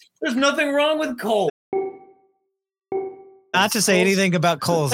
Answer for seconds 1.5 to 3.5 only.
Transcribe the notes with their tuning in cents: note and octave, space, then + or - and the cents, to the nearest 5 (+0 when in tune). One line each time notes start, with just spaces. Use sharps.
G4 -25
G4 -30